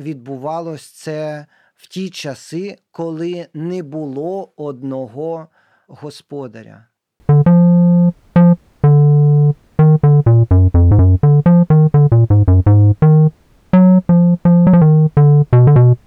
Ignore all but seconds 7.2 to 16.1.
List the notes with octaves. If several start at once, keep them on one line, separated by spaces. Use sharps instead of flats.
D3
F3
F3
D3
D#3
D3
A#2
F#2
F2
G#2
F#2
D3
F3
D#3
D3
A#2
G#2
F#2
G#2
D#3
F#3
F3
F3
F#3
F3
D#3
D3
B2
D3
B2